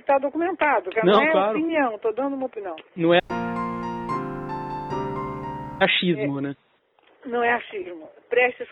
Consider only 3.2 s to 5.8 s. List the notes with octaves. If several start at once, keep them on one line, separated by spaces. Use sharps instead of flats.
A#2 F3 A#3 F4 A#5
C6
A#5
D3 G3 C4 F4 C6
A5
A5
D2 C3 G3 D4 A#5
C6
A#5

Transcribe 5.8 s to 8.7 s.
achismo, é, né? não é achismo. Prestes